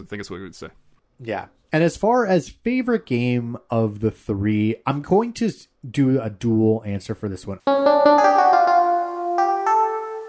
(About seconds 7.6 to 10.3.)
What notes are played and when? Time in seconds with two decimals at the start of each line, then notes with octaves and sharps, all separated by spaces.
7.67 C#4
7.86 D4
8.06 D4
8.18 G#4
8.24 G4
8.38 F#4
8.53 F4
8.67 F4
9.38 G4
9.66 A4